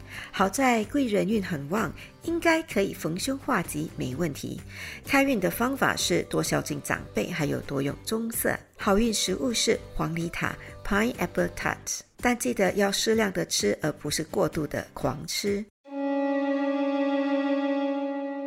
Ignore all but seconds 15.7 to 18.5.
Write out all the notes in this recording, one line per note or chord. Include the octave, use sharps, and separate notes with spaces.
C#4 D4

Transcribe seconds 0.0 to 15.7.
好在贵人运很旺，应该可以逢凶化吉，没问题。开运的方法是多孝敬长辈，还有多用棕色。好运食物是黄梨塔 （Pineapple Tart），但记得要适量的吃，而不是过度的狂吃。